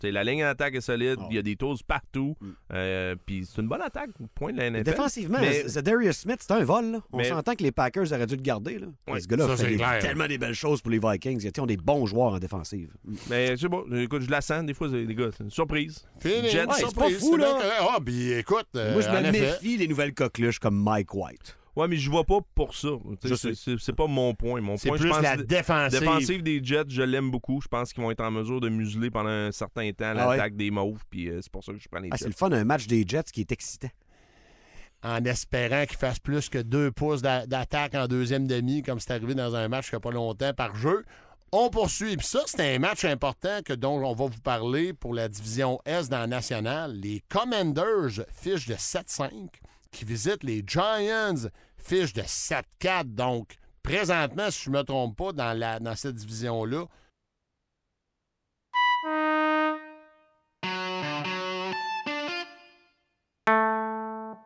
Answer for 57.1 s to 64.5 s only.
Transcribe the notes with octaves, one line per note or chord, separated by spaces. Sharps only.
B5
D#4
F#3
D3
F#3
A5
D4
F4
A3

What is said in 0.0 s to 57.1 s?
La ligne d'attaque est solide, Ah. il y a des tours partout, euh, puis c'est une bonne attaque, point de la NFL. Défensivement, Mais- Zedarius Smith, c'est un vol. Là. On Mais- s'entend que les Packers auraient dû le garder. Là. Ouais, ce gars-là fait c'est des- clair. tellement des belles choses pour les Vikings. Ils ont des bons joueurs en défensive. Mais c'est bon, écoute, je la sens des fois, les gars, c'est une surprise. Fini. Ouais, pas fou, là. Ah, puis écoute, euh, Moi, je en me méfie des nouvelles coqueluches comme Mike White. Ouais, mais je vois pas pour ça. C'est pas mon point. Mon c'est point, je plus pense la défensive. défensive des Jets, je l'aime beaucoup. Je pense qu'ils vont être en mesure de museler pendant un certain temps Ah ouais? l'attaque des Mauves, puis euh, c'est pour ça que je prends les Ah, Jets. c'est le fun, un match des Jets qui est excitant. En espérant qu'il fasse plus que deux pouces d'a- d'attaque en deuxième demi, comme c'est arrivé dans un match il n'y a pas longtemps par jeu. On poursuit. Puis ça, c'est un match important que, dont on va vous parler pour la division S dans la nationale. Les Commanders fichent de 7-5 qui visitent les Giants fichent de 7-4. Donc, présentement, si je ne me trompe pas, dans, la, dans cette division-là,